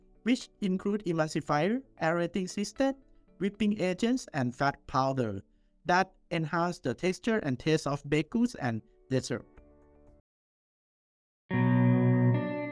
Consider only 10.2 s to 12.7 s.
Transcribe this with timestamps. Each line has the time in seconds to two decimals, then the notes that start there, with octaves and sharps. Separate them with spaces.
11.51 B2 F#3
12.34 D4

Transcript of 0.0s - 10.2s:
which include emulsifier, aerating system, whipping agents, and fat powder that enhance the texture and taste of baked goods and dessert.